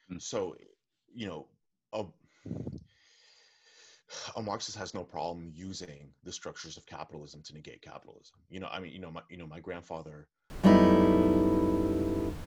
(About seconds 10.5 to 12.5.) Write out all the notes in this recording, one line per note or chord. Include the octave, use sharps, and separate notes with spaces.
F#2 G3 A3 B3 D#4 E4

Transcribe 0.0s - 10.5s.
Mm. So you know a, a Marxist has no problem using the structures of capitalism to negate capitalism. You know, I mean, you know, my you know my grandfather